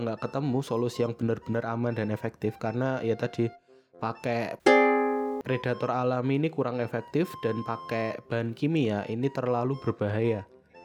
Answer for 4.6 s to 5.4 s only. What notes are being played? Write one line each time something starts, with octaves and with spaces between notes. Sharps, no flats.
C4 G#4 D5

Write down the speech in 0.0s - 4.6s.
nggak ketemu solusi yang benar-benar aman dan efektif karena ya tadi pakai